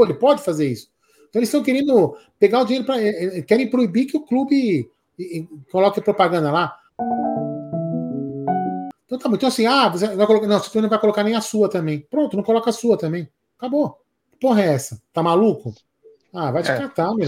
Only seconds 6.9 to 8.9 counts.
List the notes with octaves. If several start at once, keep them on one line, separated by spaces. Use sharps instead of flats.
A#3 F#5
F#5
D4
E5 G5
D3 E5
D3
E3 E5
B3
C#3
C#3
F#3 F#5
C#4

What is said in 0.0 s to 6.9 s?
Ele pode fazer isso. Então, eles estão querendo pegar o dinheiro para. É, é, querem proibir que o clube coloque propaganda lá.